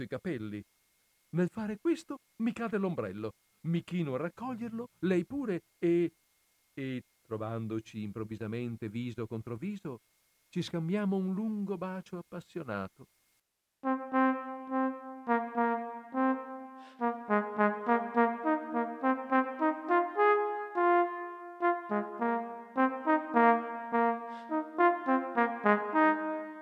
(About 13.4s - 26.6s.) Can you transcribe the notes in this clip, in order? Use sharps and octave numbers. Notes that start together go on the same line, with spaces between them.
C4
C4
C4
A#3
A#3
C4
A#3
G#3
G#3
A#3
A#3
D#4
A#3
C4
C4
D#4
F4
G#4
F4
F4
G#3
A#3
C4
D#4
A#3
A#3
D#4
F4
C4
A#3
G#3
D#4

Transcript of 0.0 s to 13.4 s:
i capelli. Nel fare questo mi cade l'ombrello, mi chino a raccoglierlo, lei pure, e... e, trovandoci improvvisamente viso contro viso, ci scambiamo un lungo bacio appassionato.